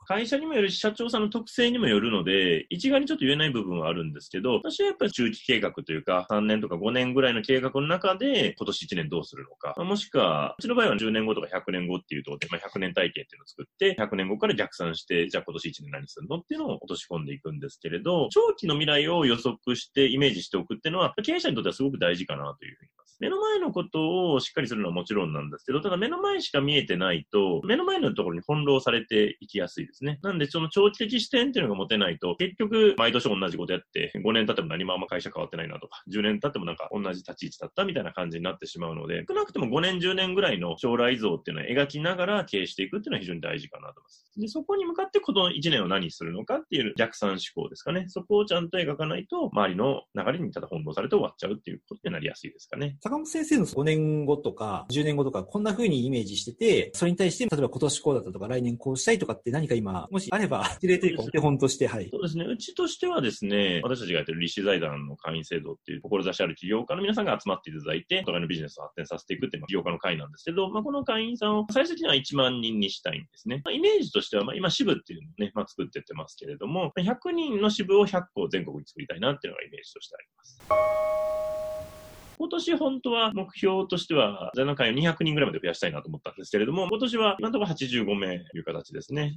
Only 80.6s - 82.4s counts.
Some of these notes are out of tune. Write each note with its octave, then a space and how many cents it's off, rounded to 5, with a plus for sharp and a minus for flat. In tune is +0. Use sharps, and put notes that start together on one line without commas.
D#5 +0 G#5 +0 C#6 -5